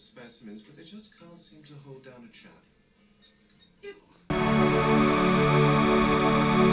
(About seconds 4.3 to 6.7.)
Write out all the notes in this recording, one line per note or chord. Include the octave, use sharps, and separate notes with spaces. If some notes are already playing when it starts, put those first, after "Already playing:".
Already playing: D3 F#3 A3 C#6 D#6
D6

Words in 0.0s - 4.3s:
specimens, but they just can't seem to hold down a chap. Yes.